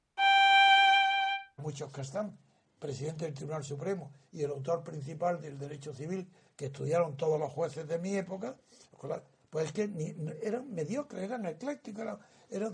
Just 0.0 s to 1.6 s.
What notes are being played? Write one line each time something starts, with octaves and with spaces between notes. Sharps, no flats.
G5